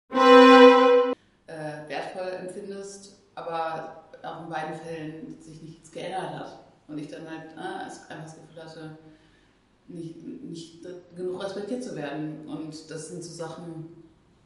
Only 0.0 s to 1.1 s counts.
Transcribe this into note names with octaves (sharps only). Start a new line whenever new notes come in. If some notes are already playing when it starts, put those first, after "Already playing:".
C4 B4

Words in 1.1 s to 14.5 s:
äh, wertvoll empfindest, aber auch in beiden Fällen sich nichts geändert hat. Und ich dann halt äh, einfach das Gefühl hatte, nicht, nicht genug respektiert zu werden. Und das sind so Sachen,